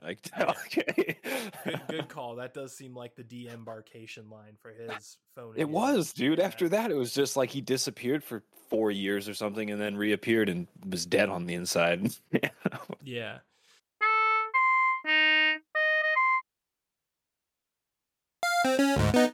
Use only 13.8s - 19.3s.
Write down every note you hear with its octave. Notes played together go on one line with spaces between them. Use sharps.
A4
C6
D#4
D#5
D#5
C6
F5
C4
C#4
D2 G#2
B3 D#4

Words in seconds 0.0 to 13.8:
Like, okay. good, good call. That does seem like the de-embarkation line for his phone. It was, dude. Yeah. After that, it was just like he disappeared for four years or something, and then reappeared and was dead on the inside. Yeah.